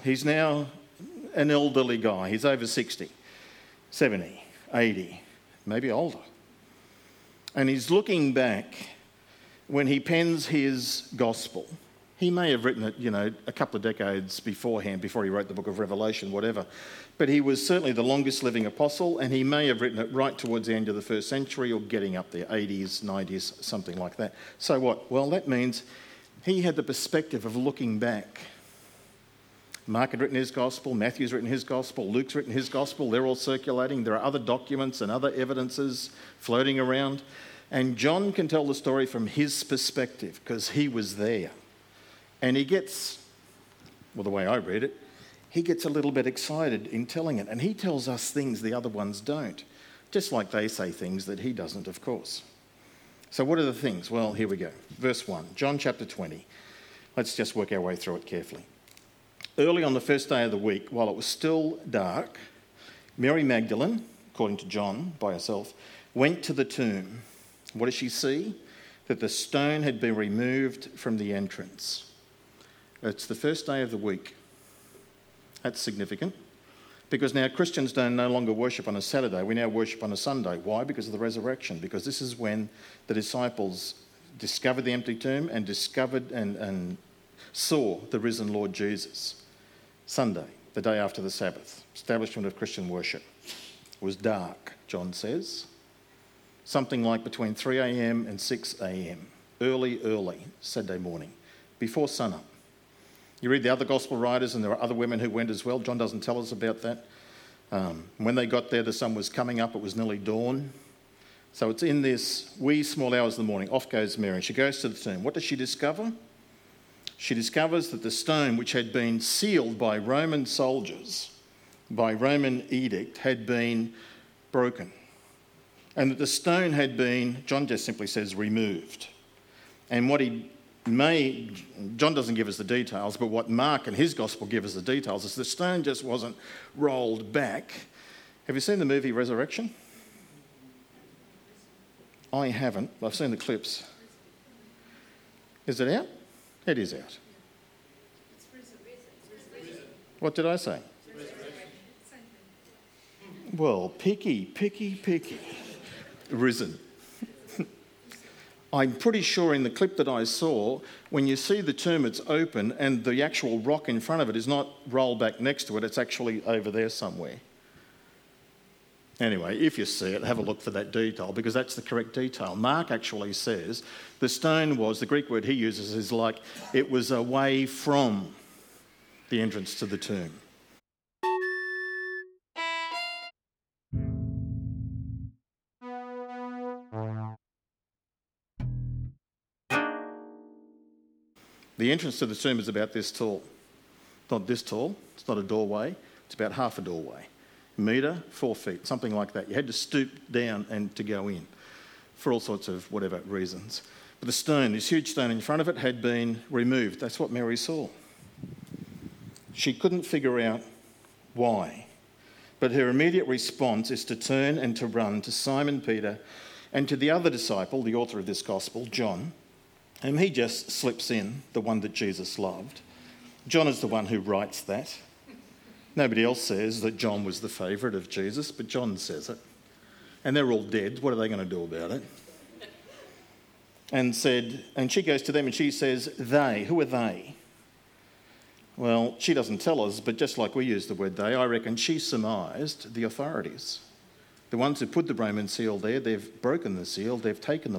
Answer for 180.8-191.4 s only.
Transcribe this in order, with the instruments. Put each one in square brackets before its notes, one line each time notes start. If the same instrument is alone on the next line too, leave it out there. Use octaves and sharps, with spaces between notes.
[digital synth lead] F#4 [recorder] A5
[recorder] A6
[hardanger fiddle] E4
F5
[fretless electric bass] A#1 E2 A2 C3
[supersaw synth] B3
B3
A2
[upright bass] E1 E4
[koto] A#3 D4 D#4 F#4 G#4 D#5